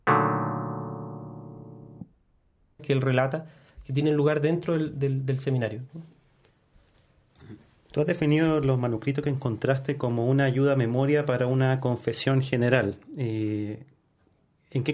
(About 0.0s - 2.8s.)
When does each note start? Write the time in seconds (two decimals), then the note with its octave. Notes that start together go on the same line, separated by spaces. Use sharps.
0.07 A#2 D3 D#3 F#3 A3